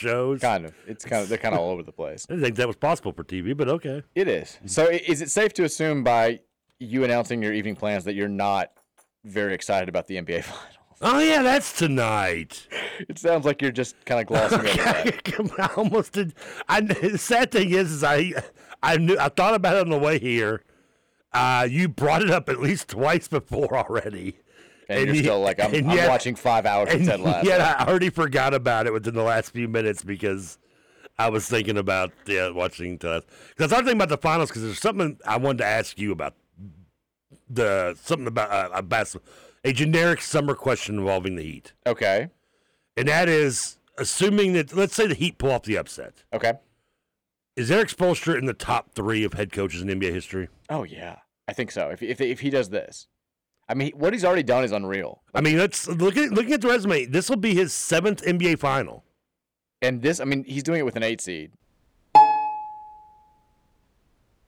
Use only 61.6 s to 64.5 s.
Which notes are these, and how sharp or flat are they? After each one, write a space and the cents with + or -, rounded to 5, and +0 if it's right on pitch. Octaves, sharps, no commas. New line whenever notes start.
G#5 +45